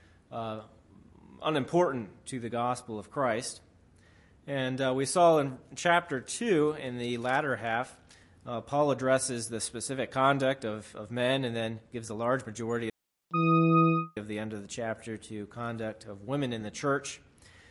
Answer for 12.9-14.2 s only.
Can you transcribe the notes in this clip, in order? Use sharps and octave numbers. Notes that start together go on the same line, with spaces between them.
E3 D#6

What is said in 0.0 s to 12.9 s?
uh, unimportant to the gospel of Christ. And uh, we saw in chapter 2, in the latter half, uh, Paul addresses the specific conduct of, of men and then gives a large majority